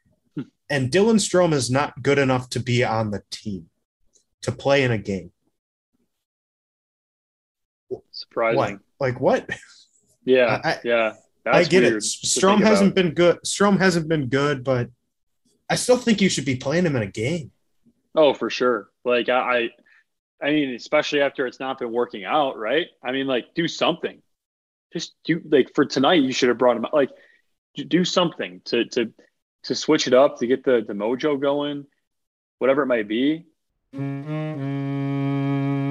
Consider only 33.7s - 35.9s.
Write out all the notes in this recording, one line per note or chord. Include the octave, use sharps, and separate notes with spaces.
C#3
D#3
C#3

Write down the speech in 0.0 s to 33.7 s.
Hmm. And Dylan Strome is not good enough to be on the team to play in a game. surprising. What? Like what? Yeah, I- yeah. I get it. Strome hasn't been good. Strome hasn't been good, but I still think you should be playing him in a game. Oh, for sure. Like I, I, I mean, especially after it's not been working out, right? I mean, like do something. Just do like for tonight. You should have brought him. out. Like do- do something to to to switch it up to get the the mojo going, whatever it might be.